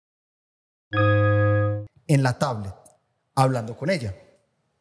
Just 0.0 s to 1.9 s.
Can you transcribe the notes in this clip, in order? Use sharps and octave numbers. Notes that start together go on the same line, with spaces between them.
G#2 D#6 G#6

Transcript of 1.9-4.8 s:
en la tablet, hablando con ella.